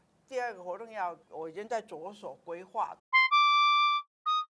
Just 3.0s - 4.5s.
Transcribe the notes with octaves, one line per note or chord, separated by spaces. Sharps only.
C6
D6
D#6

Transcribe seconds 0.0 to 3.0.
第二个活动要我已经在着手规划。